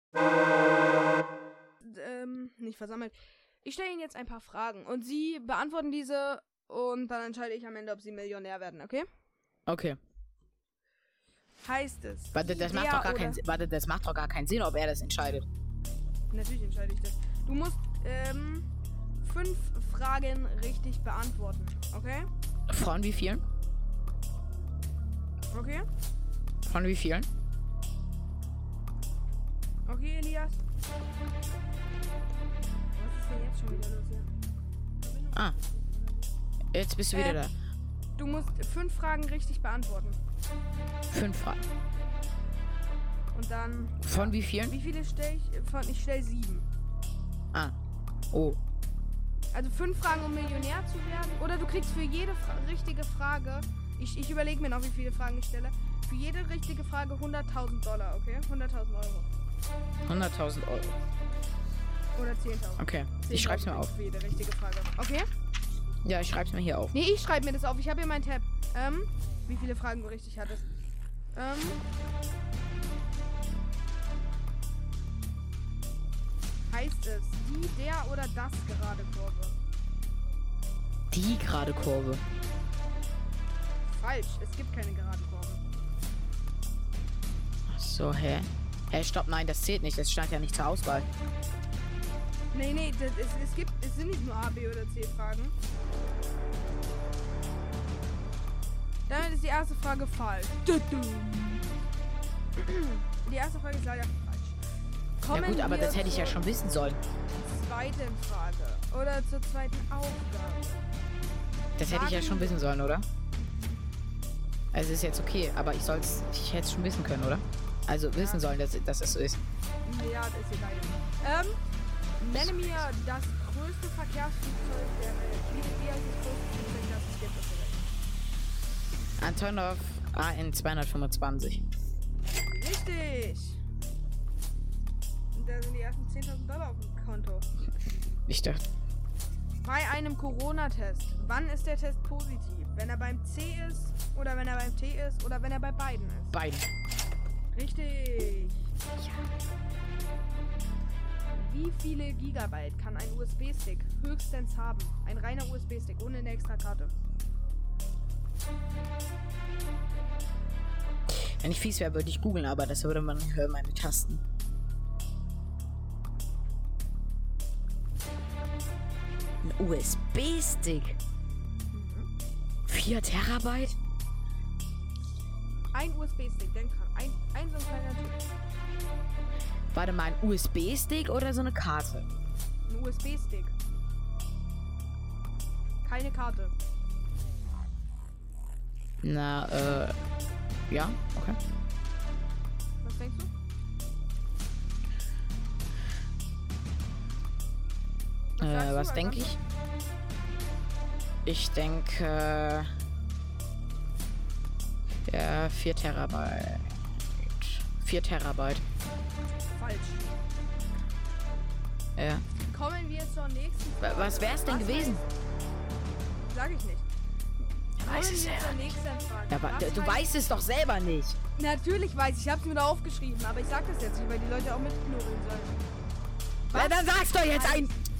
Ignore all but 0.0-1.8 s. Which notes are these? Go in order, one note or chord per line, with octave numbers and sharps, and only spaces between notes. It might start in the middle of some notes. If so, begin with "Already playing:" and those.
D#3 E3 D#4 B4 C5